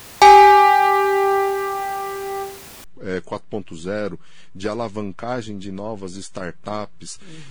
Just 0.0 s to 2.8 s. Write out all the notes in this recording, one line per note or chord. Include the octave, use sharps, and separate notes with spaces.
G4 G#5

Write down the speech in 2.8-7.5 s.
eh, 4.0, de alavancagem de novas startups,